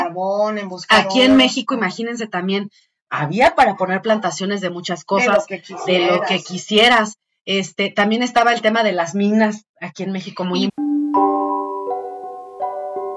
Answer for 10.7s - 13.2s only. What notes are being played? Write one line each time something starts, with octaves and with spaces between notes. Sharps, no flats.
D4
G4 D5 G5 B5
G4
B4 F#5
G4
D5 F#5 B5
G4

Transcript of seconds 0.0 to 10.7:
carbón, en buscar Aquí en México, imagínense también, había para poner plantaciones de muchas de cosas, lo que de lo quisieras. que quisieras. Este, también estaba el tema de las minas aquí en México, muy Y- Y don